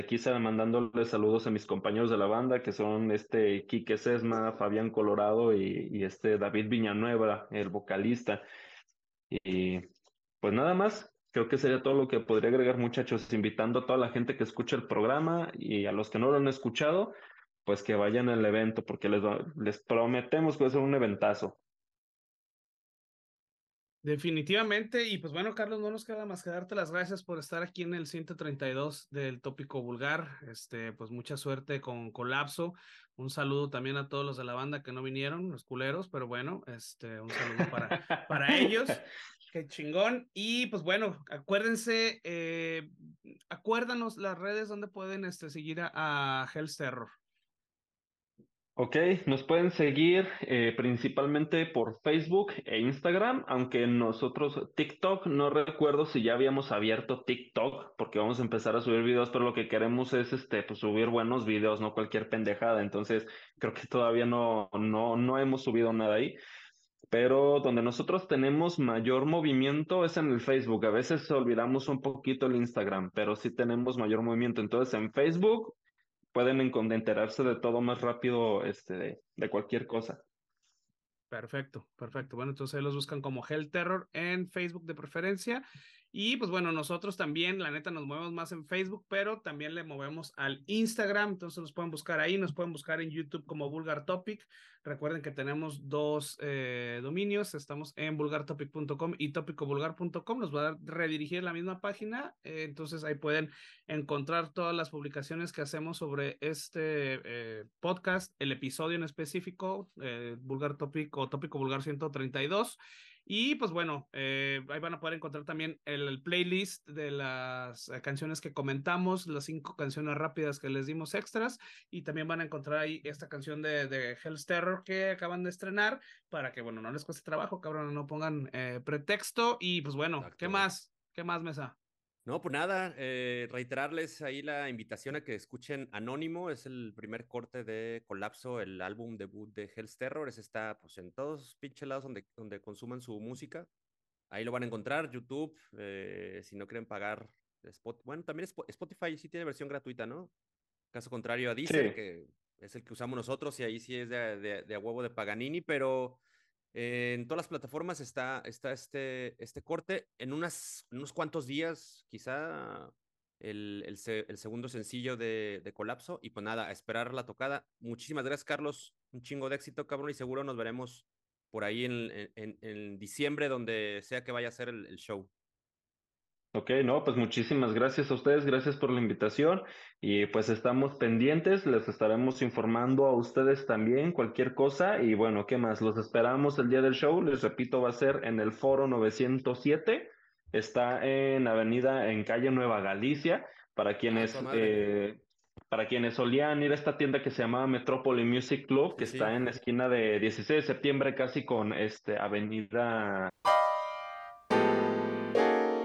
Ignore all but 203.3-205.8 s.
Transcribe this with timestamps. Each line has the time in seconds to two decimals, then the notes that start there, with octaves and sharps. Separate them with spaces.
203.45 D5 D#5 F5 G5 B5 D6
204.50 A2 F3 G#3 B3 G4 A4
205.35 A#3 C#4 D#4 F#4 G#4 A4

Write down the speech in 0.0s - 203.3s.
aquí se mandándole saludos a mis compañeros de la banda, que son este Quique Sesma, Fabián Colorado y, y este David Villanueva, el vocalista. Y pues nada más, creo que sería todo lo que podría agregar, muchachos, invitando a toda la gente que escucha el programa y a los que no lo han escuchado, pues que vayan al evento, porque les, les prometemos que va a ser un eventazo. Definitivamente, y pues bueno, Carlos, no nos queda más que darte las gracias por estar aquí en el 132 del tópico vulgar. Este, pues mucha suerte con Colapso. Un saludo también a todos los de la banda que no vinieron, los culeros, pero bueno, este, un saludo para, para ellos. Qué chingón. Y pues bueno, acuérdense, eh, acuérdanos las redes donde pueden este, seguir a, a Hell's Terror. Ok, nos pueden seguir eh, principalmente por Facebook e Instagram, aunque nosotros TikTok, no recuerdo si ya habíamos abierto TikTok, porque vamos a empezar a subir videos, pero lo que queremos es este, pues, subir buenos videos, no cualquier pendejada. Entonces, creo que todavía no, no, no hemos subido nada ahí. Pero donde nosotros tenemos mayor movimiento es en el Facebook. A veces olvidamos un poquito el Instagram, pero sí tenemos mayor movimiento. Entonces, en Facebook pueden enterarse de todo más rápido este, de, de cualquier cosa. Perfecto, perfecto. Bueno, entonces ahí los buscan como Hell Terror en Facebook de preferencia. Y pues bueno, nosotros también, la neta, nos movemos más en Facebook, pero también le movemos al Instagram. Entonces nos pueden buscar ahí, nos pueden buscar en YouTube como Vulgar Topic. Recuerden que tenemos dos eh, dominios. Estamos en vulgartopic.com y topicovulgar.com. Nos va a redirigir la misma página. Eh, entonces ahí pueden encontrar todas las publicaciones que hacemos sobre este eh, podcast, el episodio en específico, Vulgar Topic o Tópico Vulgar 132. Y pues bueno, eh, ahí van a poder encontrar también el, playlist de las eh, canciones que comentamos, las cinco canciones rápidas que les dimos extras, y también van a encontrar ahí esta canción de, de Hell's Terror que acaban de estrenar, para que, bueno, no les cueste trabajo, cabrón, no pongan eh, pretexto. Y pues bueno, ¿qué más? ¿Qué más, Mesa? No, pues nada, eh, reiterarles ahí la invitación a que escuchen Anónimo, es el primer corte de Colapso, el álbum debut de Hell's Terror, está pues en todos pinches lados donde, donde consuman su música, ahí lo van a encontrar, YouTube, eh, si no quieren pagar, Spot, bueno, también Spotify sí tiene versión gratuita, ¿no? Caso contrario a Deezer, que es el que usamos nosotros y ahí sí es de, de, de a huevo de Paganini, pero en todas las plataformas está, este, este corte. En unos cuantos días, quizá el, segundo sencillo de, Colapso. Y pues nada, a esperar la tocada. Muchísimas gracias, Carlos. Un chingo de éxito, cabrón. Y seguro nos veremos por ahí en diciembre, donde sea que vaya a ser el show. Ok, no, pues muchísimas gracias a ustedes, gracias por la invitación y pues estamos pendientes, les estaremos informando a ustedes también cualquier cosa y bueno, ¿qué más? Los esperamos el día del show, les repito, va a ser en el foro 907, está en Avenida, en calle Nueva Galicia, para quienes... Eh, para quienes solían ir a esta tienda que se llamaba Metrópoli Music Club, que está en la esquina de 16 de septiembre, casi con este Avenida